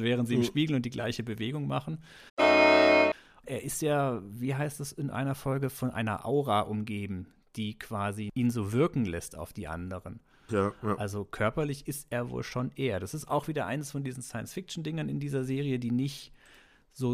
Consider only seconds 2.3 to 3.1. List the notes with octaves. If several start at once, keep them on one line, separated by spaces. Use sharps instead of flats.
F#2 A3 D#4 C#5 E5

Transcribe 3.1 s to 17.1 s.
Er ist ja, wie heißt es in einer Folge, von einer Aura umgeben die quasi ihn so wirken lässt auf die anderen. Ja, ja. Also körperlich ist er wohl schon eher. Das ist auch wieder eines von diesen Science-Fiction-Dingern in dieser Serie, die nicht so